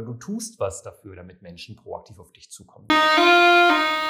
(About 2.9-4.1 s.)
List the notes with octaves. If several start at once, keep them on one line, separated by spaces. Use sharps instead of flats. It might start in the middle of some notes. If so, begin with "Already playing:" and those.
Already playing: D#4
F4
D#4